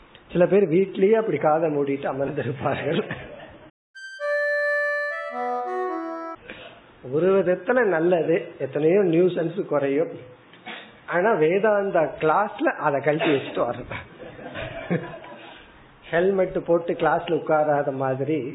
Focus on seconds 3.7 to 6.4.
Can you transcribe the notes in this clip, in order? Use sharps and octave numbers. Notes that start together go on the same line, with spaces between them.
G6
D5
E5
B3
F#4
E4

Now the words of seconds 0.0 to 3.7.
சில பேர் வீட்லயே அப்படி காதை மூடிட்டு அமர்ந்திருப்பார்கள்.